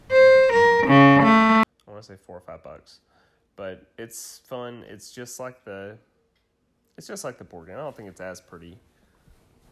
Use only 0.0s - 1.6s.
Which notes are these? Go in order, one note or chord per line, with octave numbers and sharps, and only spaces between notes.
C5
A#4
C#3
A3